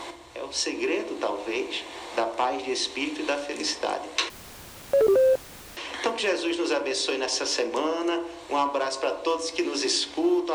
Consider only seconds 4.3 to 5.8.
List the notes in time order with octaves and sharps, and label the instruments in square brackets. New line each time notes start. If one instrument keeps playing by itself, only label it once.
[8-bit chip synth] C#5
A4
G4
C5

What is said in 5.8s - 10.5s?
Então, que Jesus nos abençoe nessa semana. Um abraço para todos que nos escutam.